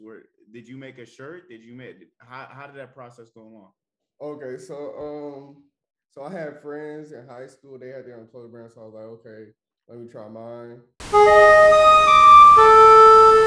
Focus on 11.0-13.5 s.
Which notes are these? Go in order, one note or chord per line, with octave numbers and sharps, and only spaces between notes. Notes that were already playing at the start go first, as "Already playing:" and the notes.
G#4
D#5
D#6
D6
A4